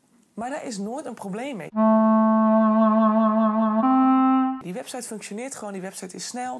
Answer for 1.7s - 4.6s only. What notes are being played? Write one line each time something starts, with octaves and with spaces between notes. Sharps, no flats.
A3
C4